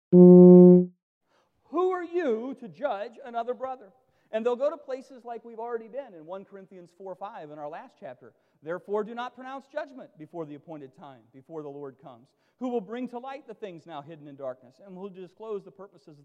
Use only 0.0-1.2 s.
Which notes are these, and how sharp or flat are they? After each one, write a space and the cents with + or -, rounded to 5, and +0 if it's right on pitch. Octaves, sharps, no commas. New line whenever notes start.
F3 +45